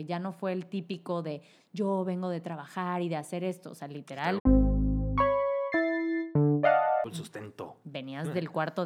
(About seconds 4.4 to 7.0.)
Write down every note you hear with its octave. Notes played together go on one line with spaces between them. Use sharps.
G#1 C4
C#5 B5 C#6
E4 A6 C7
D3
D5 D#5 F5 F#5 A5